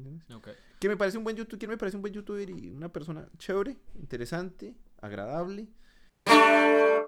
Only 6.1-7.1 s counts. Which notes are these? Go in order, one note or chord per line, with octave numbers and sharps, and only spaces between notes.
G3 A3 D4